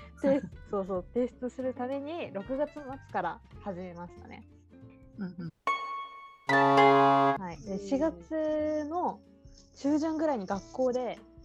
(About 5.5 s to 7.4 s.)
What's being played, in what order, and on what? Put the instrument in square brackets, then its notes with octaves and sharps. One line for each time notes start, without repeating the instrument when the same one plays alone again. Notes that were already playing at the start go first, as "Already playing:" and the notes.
[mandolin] C#6
[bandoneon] C#3 [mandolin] A5 B5
[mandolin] G#4 C6